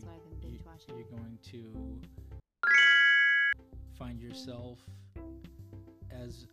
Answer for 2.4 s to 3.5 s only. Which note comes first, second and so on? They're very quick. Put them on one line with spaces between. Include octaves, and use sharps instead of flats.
F6 G#6 B6 C#7 F#7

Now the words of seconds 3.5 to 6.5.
find yourself as